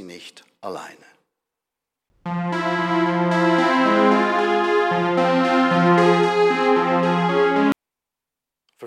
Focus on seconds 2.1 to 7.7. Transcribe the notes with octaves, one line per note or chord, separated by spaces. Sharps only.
F3
E4
F3
F3
E4
C4
G#3
F4
G#4
F4
F3
C4
F4
F3
G#4
G#4
C4
F3
G#4
C#4
G#3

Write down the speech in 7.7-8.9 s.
Für